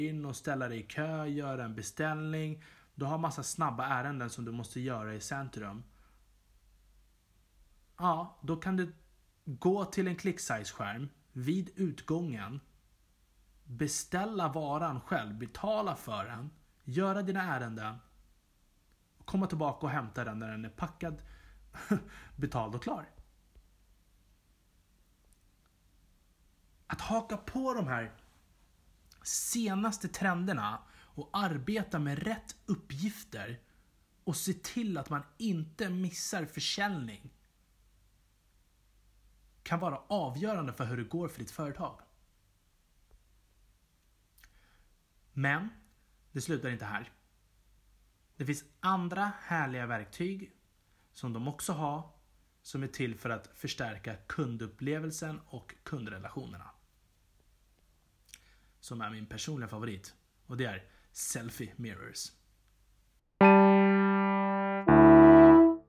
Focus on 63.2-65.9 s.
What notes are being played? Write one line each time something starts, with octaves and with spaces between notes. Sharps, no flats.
G3 A5 D#7
D2 E4